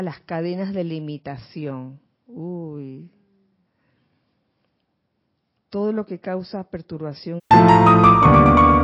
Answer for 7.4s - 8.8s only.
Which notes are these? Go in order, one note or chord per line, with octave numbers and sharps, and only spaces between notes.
A2 F3 A3 A5
A#5
D#6
D6
D#2 D3 G3 B3 D4 C#6
D6
D6
C#6